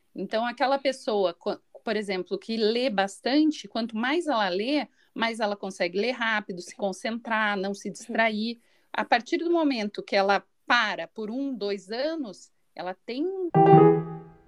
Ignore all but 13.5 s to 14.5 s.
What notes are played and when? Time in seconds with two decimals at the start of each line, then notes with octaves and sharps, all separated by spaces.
13.54 E3 G4
13.66 G4
13.72 E3
13.77 G#4